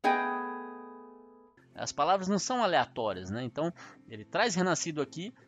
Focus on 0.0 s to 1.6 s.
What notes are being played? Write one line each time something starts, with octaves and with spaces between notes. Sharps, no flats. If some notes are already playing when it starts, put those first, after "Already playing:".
A3 B3 G#4 D#5 G5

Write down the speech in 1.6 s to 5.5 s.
as palavras não são aleatórias, né? Então ele traz renascido aqui